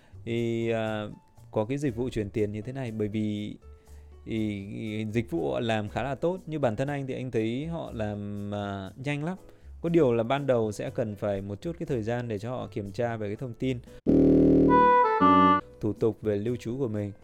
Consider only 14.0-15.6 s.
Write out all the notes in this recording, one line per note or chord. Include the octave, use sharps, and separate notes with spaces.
D#1
B4
A4
F#2 D4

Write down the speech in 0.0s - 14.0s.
thì uh, có cái dịch vụ chuyển tiền như thế này. Bởi vì thì dịch vụ họ làm khá là tốt như bản thân anh thì anh thấy họ làm uh, nhanh lắm. Có điều là ban đầu sẽ cần phải một chút cái thời gian để cho họ kiểm tra về cái thông tin